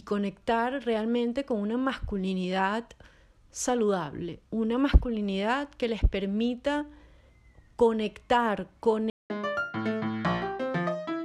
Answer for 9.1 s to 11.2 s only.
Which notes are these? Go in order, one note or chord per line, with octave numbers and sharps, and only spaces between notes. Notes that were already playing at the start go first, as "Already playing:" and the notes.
G#3
D5
F6
A2
A3
A2
A#1
G4
C4
F3
D#5
E4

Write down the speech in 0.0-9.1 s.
conectar realmente con una masculinidad saludable, una masculinidad que les permita conectar con